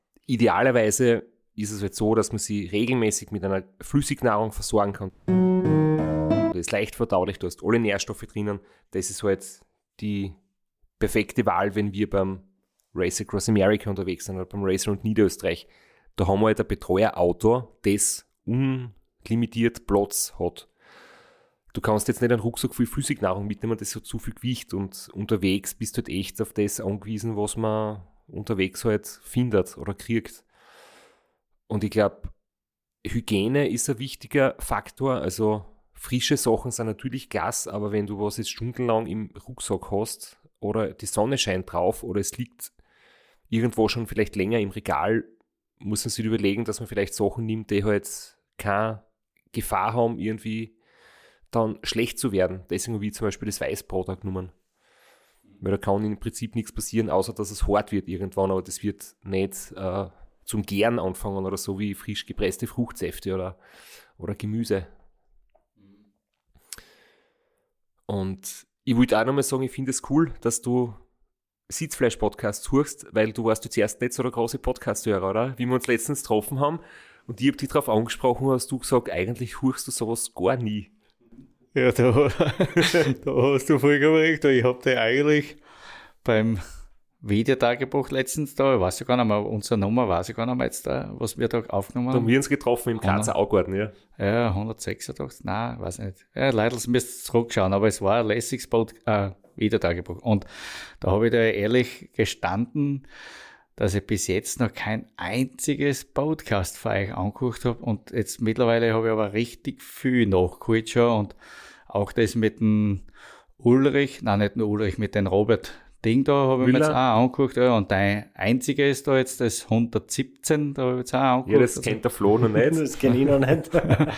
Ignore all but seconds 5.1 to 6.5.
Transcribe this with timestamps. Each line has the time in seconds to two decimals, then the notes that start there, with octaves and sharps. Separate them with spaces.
5.28 F#3
5.65 D#3
5.98 D#2
6.30 E4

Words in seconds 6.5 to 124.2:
Das ist leicht verdaulich, du hast alle Nährstoffe drinnen. Das ist halt die perfekte Wahl, wenn wir beim Race Across America unterwegs sind oder beim Race Around Niederösterreich, da haben wir halt ein Betreuerauto, das unlimitiert Platz hat. Du kannst jetzt nicht einen Rucksack viel Flüssignahrung mitnehmen, das hat zu viel Gewicht und unterwegs bist du halt echt auf das angewiesen, was man unterwegs halt findet oder kriegt. Und ich glaube, Hygiene ist ein wichtiger Faktor, also frische Sachen sind natürlich klasse, aber wenn du was jetzt stundenlang im Rucksack hast oder die Sonne scheint drauf oder es liegt irgendwo schon vielleicht länger im Regal, muss man sich überlegen, dass man vielleicht Sachen nimmt, die halt keine Gefahr haben, irgendwie dann schlecht zu werden. Deswegen wie zum Beispiel das Weißbrot genommen. Weil da kann im Prinzip nichts passieren, außer dass es hart wird irgendwann, aber das wird nicht äh, zum Gären anfangen oder so wie frisch gepresste Fruchtsäfte oder, oder Gemüse. Und ich wollte auch nochmal sagen, ich finde es cool, dass du Sitzfleisch-Podcast suchst, weil du warst du zuerst nicht so der große Podcast-Hörer, oder? Wie wir uns letztens getroffen haben und ich hab dich darauf angesprochen, hast du gesagt, eigentlich hörst du sowas gar nie. Ja, da, da hast du vollkommen recht. Ich hab dir eigentlich beim Videotagebuch letztens da, ich weiß ja gar nicht mehr, unsere Nummer weiß ich gar nicht mehr jetzt da, was wir da aufgenommen haben. Da haben wir uns getroffen im Grazer Augarten, ja. Ja, 186, nein, weiß nicht. Ja, leider müsst ihr zurückschauen, aber es war ein lässiges Boot, äh, Videotagebuch. Und da habe ich da ehrlich gestanden, dass ich bis jetzt noch kein einziges Podcast für euch angeguckt habe. Und jetzt mittlerweile habe ich aber richtig viel nachgeholt schon. Und auch das mit dem Ulrich, nein, nicht nur Ulrich, mit dem Robert Ding da habe ich mir jetzt auch angeguckt. Ja, und dein einziger ist da jetzt das 117, da habe ich jetzt auch angeguckt. Ja, das kennt der Flo noch nicht. das kenne ich noch nicht.